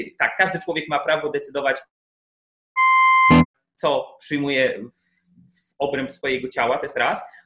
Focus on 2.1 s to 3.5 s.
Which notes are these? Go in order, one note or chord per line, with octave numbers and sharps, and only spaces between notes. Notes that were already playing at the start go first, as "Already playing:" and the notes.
C6
E2 B3 D4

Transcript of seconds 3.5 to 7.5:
co przyjmuje w obręb swojego ciała, to jest raz,